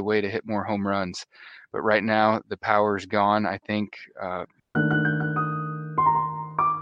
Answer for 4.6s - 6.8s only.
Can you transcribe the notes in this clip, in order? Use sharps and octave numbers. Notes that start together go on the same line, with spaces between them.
D#3 A3 D4 F#6
F#6
G6
F#6
D#6
C6
A#5
C6
D6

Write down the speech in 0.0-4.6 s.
way to hit more home runs but right now the power's gone. I think uh,